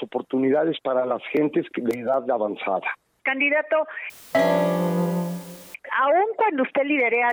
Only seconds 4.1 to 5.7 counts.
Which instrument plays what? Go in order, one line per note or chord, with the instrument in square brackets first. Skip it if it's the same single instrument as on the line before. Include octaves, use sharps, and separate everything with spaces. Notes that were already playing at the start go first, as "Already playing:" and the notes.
[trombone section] G2 G3 B4 [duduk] F3 [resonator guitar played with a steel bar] C#4 D4 [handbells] E5